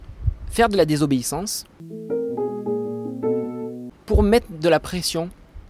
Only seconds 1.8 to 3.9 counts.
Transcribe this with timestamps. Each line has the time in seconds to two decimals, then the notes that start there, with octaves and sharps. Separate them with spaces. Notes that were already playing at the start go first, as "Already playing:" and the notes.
Already playing: E3
1.90 A3
2.09 C4 A#4
2.28 B2
2.37 G#4
2.47 G#3
2.66 A#2 G#4
2.85 A#2
3.05 C4
3.23 B2 A4
3.43 B2
3.61 B3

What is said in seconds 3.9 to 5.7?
pour mettre de la pression